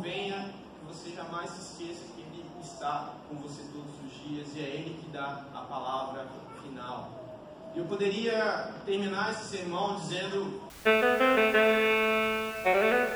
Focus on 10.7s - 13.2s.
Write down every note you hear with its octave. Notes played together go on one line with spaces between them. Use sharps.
A3
B3
C4
A3
A3
F#3
G3
A3
B3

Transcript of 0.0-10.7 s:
venha, você jamais se esqueça que Ele está com você todos os dias e é Ele que dá a palavra final. Eu poderia terminar esse sermão dizendo